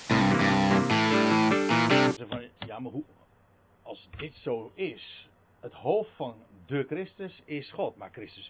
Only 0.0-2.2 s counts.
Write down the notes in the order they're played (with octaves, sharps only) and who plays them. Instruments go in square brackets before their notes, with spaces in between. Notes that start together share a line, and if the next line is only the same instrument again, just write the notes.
[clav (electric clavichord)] C2 [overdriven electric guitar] A2
[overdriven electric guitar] G2
[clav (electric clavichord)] C3 E3 A#3
[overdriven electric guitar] G2
[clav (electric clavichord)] C2
C3 E3 A#3
[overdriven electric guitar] A2 [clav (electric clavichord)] E3
[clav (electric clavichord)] G3 D4 A4
E3
G3 D4 A4
[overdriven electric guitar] A#2 [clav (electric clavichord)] E3
[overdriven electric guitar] C3 [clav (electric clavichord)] G3 D4 A4